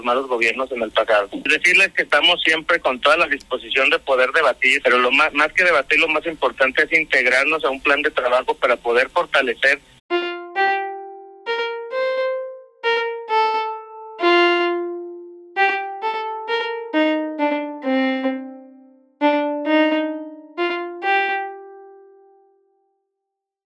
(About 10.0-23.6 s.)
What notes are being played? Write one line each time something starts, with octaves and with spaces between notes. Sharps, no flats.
F4
G4
A#4
C5
A#4
A4
F4
G4
A4
A#4
D#4
D4
C4
D4
D#4
F4
G4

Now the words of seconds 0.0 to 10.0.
malos gobiernos en el pasado. Decirles que estamos siempre con toda la disposición de poder debatir, pero lo más, más que debatir, lo más importante es integrarnos a un plan de trabajo para poder fortalecer